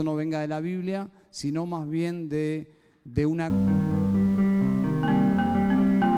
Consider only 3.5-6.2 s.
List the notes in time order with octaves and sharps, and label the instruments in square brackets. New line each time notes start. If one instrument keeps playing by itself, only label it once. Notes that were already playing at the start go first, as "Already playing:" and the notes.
Already playing: [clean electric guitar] G2 [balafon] C4
[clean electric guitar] D#3
G2
G3
G3
C3
D#3
[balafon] A#3
[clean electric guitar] G3 [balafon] C4
[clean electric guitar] F2
[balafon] A#3
[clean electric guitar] G3
[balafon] C4
[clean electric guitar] G3
[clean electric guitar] F3 [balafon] A#3